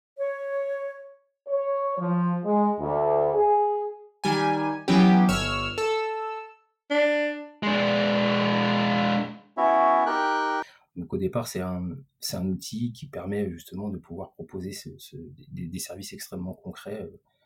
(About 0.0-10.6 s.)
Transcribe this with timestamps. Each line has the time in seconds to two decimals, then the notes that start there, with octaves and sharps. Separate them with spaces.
0.19 C#5
1.47 C#5
1.98 F3
2.45 G#3
2.80 D2
3.33 G#4
4.24 D#3 G3 G#5
4.88 E3 F#3 B3 C#4 G4
5.29 G1 C#5 E6 F6
5.78 A4 E6
6.90 D4
7.63 G#3 D4
9.57 B3 C#4 E4 F#4 C#5 E5
10.06 D#4 G4 A#4 G5 F#6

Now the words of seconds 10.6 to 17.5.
Donc au départ, c'est un, un outil qui permet justement de pouvoir proposer des, services extrêmement concrets.